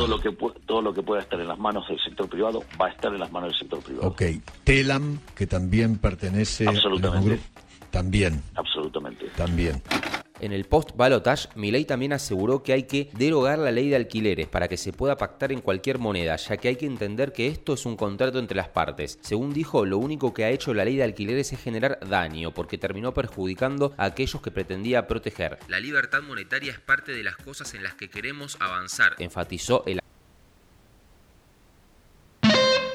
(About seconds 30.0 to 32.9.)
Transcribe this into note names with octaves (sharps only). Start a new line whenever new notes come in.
A3
D#5
C5